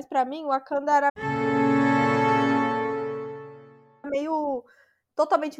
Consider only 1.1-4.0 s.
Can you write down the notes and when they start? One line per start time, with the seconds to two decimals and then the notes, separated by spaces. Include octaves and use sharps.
1.20 A#2 C#3 C#4 A4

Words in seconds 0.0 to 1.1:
para mim o Wakanda era